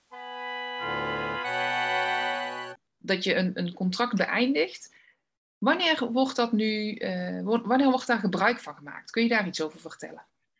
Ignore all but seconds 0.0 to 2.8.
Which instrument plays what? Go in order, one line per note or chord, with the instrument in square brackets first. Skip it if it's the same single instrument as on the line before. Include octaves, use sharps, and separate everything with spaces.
[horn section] B3 G#5 B5
[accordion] D2 A2 D3 [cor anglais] F4
[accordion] B2 C#5 F#6 [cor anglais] F#5 [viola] G5 A5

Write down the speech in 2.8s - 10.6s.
dat je een, een contract beëindigt. Wanneer wordt, dat nu, uh, wanneer wordt daar gebruik van gemaakt? Kun je daar iets over vertellen?